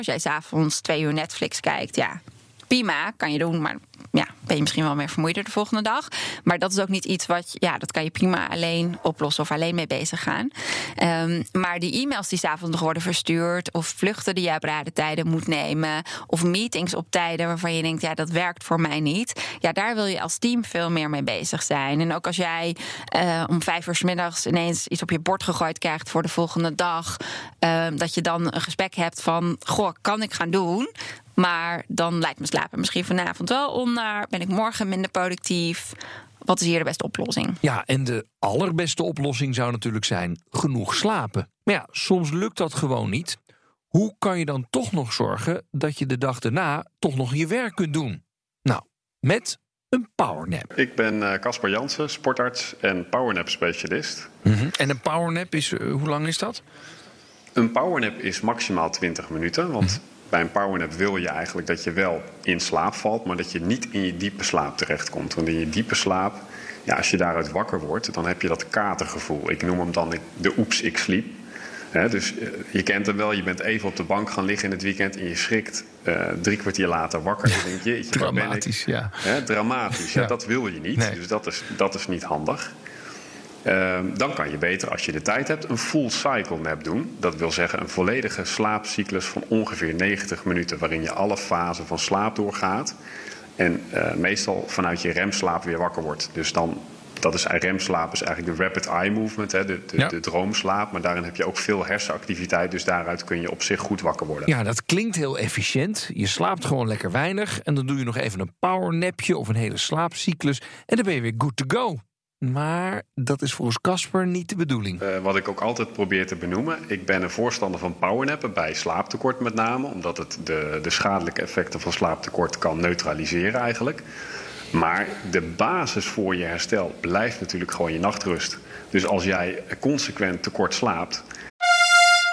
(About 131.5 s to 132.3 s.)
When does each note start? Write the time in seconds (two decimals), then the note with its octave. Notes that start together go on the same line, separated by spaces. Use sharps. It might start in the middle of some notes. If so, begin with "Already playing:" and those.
131.63 F5